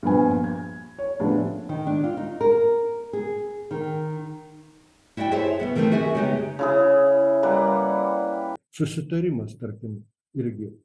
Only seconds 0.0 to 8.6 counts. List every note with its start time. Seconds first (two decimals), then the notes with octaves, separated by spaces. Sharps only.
0.03 G2 A#2 F3 B3 B4 G#5
0.44 G#6
0.99 C#5
1.20 A2 F3 B3 C#4 D4 G4
1.69 D#3
1.87 D4
2.04 F4
2.17 D#4
2.41 A#4
3.13 G#4
3.71 D#3
5.17 E4 F#4 D5 F5 G5
5.31 E4 G#4 A4 C5 C#5 E5
5.60 B2 B3 F#4
5.75 D#3 E3 A3 A#3 C4
5.92 F#4 G#4 E5 G#5
6.15 C#3 G#3 B3 D#4 F#4 G4
6.59 C#3 E4 G#4
7.43 G3 A#3 B4 F#5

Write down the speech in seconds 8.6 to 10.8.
susitarimas, tarkim, irgi.